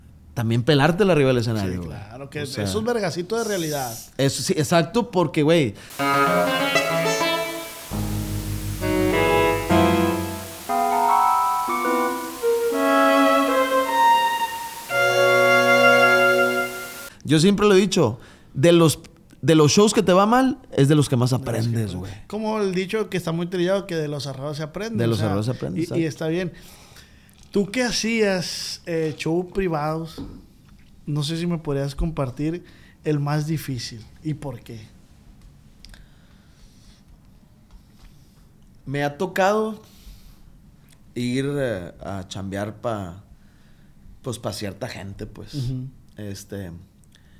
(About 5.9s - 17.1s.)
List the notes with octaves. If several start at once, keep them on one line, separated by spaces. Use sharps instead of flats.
C#3
C#3
F2
C4
C#4
E5
E3
A4
E4
G1 G#2
F#3 D#4
A#2 E3 G#4
F#2 F3 F#3 G#3 B3 E4
B3 G#4 F5 G5 B5 D#6
F#5 A5 A#5 D#6
F#5 G5 B5 C#6 E6
B3 F4 D6 C#7
B3 C4 E4 B4
A#4
C#4 E5
C5
A#5
B2 B3 C#5 F5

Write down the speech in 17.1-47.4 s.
yo siempre lo he dicho, de los, de los shows que te va mal, es de los que más aprendes, güey. Como el dicho que está muy trillado, que de los errores se aprende. De o los sea, errores se aprende, Y, y está bien. ¿Tú qué hacías, eh, show privados? No sé si me podrías compartir el más difícil y por qué. Me ha tocado ir eh, a chambear para pues para cierta gente, pues. Este